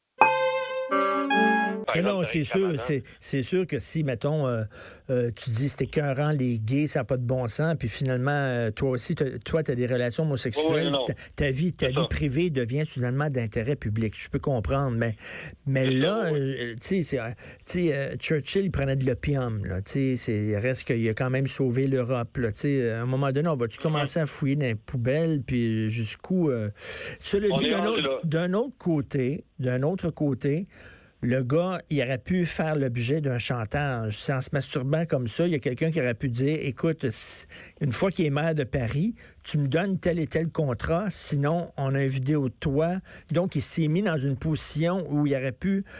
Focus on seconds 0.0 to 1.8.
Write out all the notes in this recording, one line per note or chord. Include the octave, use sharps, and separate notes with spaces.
C5 A5
G3 C#4
G3 A3 G#5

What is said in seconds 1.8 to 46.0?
Par exemple, non, c'est sûr, c'est sûr que si, mettons, tu dis c'était écœurant les gays, ça n'a pas de bon sens, puis finalement, toi aussi, toi, tu as des relations homosexuelles, ta, vie, ta vie privée devient finalement d'intérêt public. Je peux comprendre, mais mais là, tu sais, c'est euh, Churchill, il prenait de l'opium, là, tu sais, reste qu'il a quand même sauvé l'Europe, là, tu sais, à un moment donné, on va-tu commencer à fouiller dans les poubelles, puis jusqu'où... Euh... Dit, d'un autre côté, d'un autre côté, le gars, il aurait pu faire l'objet d'un chantage. C'est en se masturbant comme ça, il y a quelqu'un qui aurait pu dire, écoute, une fois qu'il est maire de Paris, tu me donnes tel et tel contrat, sinon on a une vidéo de toi. Donc, il s'est mis dans une position où il aurait pu